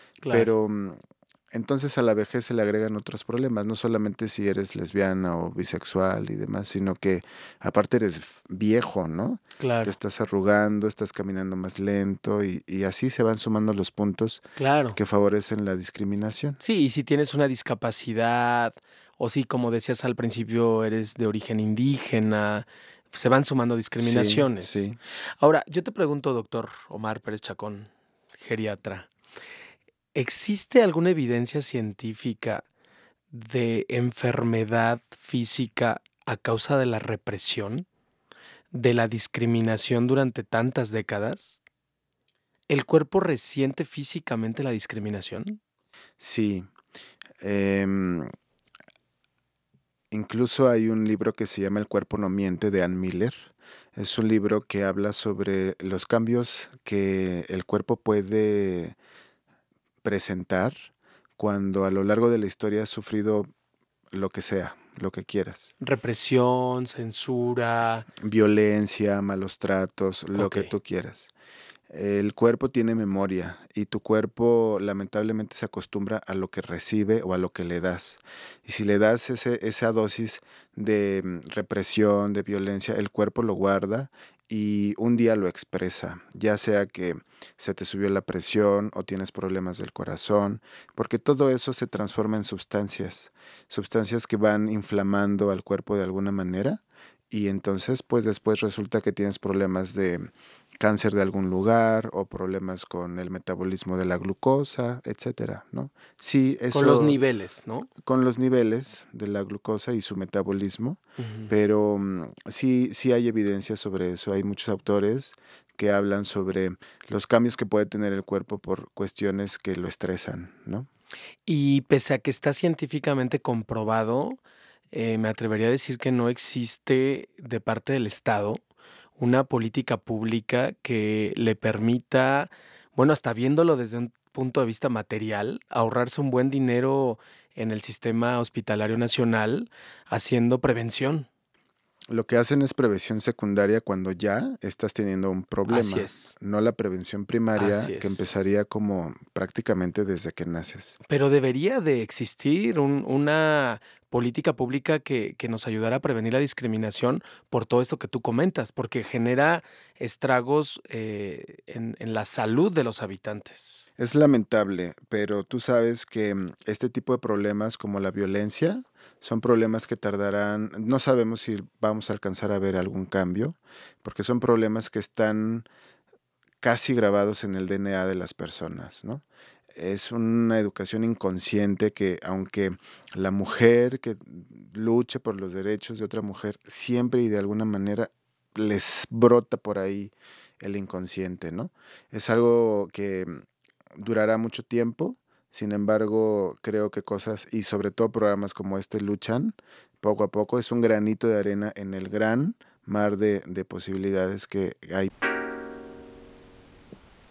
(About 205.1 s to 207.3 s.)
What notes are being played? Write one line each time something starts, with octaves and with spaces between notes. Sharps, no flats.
A#3 C#4 D#4 F#4 G4 A#4